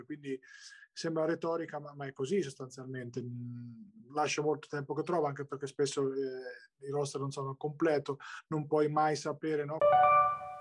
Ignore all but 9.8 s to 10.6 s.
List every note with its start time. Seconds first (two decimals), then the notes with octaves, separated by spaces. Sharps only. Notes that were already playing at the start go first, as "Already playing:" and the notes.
9.81 D5
9.92 F#5
10.03 D6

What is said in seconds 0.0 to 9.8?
quindi sembra retorica, ma, ma è così sostanzialmente, mm, lascia molto tempo che trova, anche perché spesso eh, i roster non sono al completo, non puoi mai sapere no?